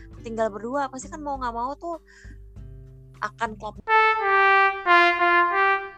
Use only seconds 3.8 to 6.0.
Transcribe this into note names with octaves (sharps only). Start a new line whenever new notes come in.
A4
G4
F4
F4
G4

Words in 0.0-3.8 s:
tinggal berdua, pasti kan mau nggak mau tuh akan klub